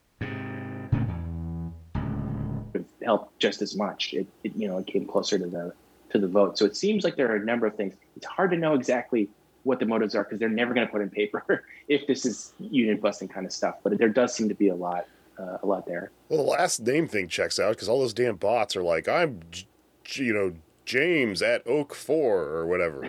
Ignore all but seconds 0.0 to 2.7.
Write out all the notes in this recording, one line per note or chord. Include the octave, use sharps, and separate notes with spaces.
G#2 C3
A2 C#3 A3 C4
E2
D1 C#2